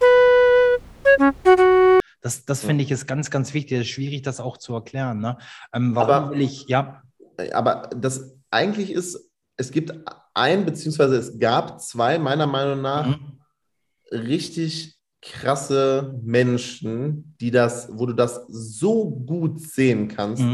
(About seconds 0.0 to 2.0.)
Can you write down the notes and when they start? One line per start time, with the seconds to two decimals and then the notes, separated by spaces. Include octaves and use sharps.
0.01 B4
1.05 C#5
1.19 C#4
1.45 F#4
1.57 F#4